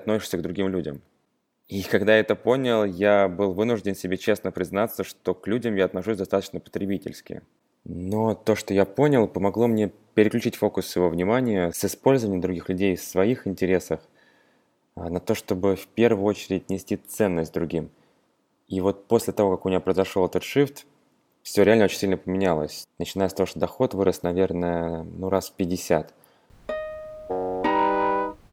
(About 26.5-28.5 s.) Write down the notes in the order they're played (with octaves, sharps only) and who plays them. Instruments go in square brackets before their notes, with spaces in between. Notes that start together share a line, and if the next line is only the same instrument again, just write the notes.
[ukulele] D#5
[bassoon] F#2
[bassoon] G3 [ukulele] D#4 A#5 [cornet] B4